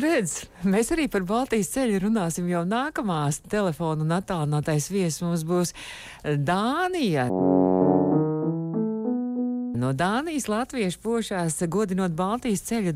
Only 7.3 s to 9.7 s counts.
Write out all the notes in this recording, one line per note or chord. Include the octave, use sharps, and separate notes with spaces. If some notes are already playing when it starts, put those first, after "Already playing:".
Already playing: F#2
C#3
D3
D#3
E3
A3
B3
B3